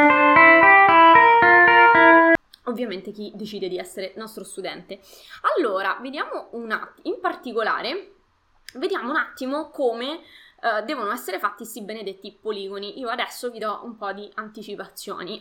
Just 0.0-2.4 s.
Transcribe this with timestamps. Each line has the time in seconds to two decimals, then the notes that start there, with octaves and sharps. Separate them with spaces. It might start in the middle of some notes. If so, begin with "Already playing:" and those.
Already playing: D4
0.10 C5
0.36 E4
0.63 G4
0.89 E4
1.15 A#4
1.42 F4
1.68 A#4
1.95 E4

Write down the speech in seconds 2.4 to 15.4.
ovviamente chi decide di essere nostro studente. Allora, vediamo un attimo, in particolare, vediamo un attimo come uh, devono essere fatti questi benedetti poligoni. Io adesso vi do un po' di anticipazioni.